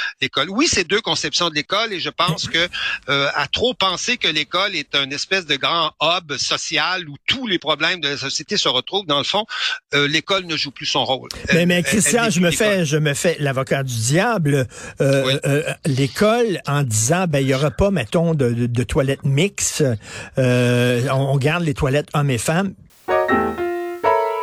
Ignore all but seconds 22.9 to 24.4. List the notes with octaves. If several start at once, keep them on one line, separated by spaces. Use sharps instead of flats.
F#4 A#4 C#5 D#5 D6
E2 A3 G4 E6 A#6
F4
A4 A#4 C#5 E5 B5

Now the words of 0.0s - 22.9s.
l'école. Oui, c'est deux conceptions de l'école et je pense que euh, à trop penser que l'école est une espèce de grand hub social où tous les problèmes de la société se retrouvent, dans le fond, euh, l'école ne joue plus son rôle. Mais, mais Christian, je me fais, je me fais l'avocat du diable. Euh, euh, l'école, en disant, ben il y aura pas, mettons, de, de, toilettes mixtes, on, on, garde les toilettes hommes et femmes.